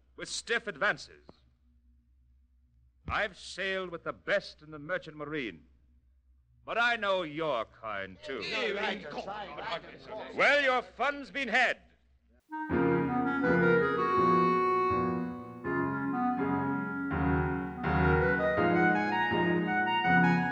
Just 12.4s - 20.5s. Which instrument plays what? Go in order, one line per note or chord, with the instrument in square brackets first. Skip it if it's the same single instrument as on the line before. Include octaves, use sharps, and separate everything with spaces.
[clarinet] D#4
[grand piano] F2 C#3 F3 A#3 F4 [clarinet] D#4
[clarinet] C#4
B3
C#4
[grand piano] F2 C#3 F3 A#3 F4 [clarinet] B4
[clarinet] A#4
G#4
F#4
[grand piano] A#2 F3 B3
A#2 F3 B3
[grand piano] F#2 C#3 G#3 [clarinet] F4
[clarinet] C#4
B3
[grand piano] F#2 C#3 G#3 [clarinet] C#4
[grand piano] D#2 C#3 F#3
[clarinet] B3
[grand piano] D#2 C#3 F#3 [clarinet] C#4
[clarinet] A#4
B4
D#5
[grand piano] A#2 F3 G#3 D#4 [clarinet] F5
[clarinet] F#5
G#5
A#5
[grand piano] A#2 F3 G#3 D#4 [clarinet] A#5
[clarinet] F#5
A#5
[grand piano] F2 C#3 F3 B3 [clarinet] F#5
[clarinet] G#5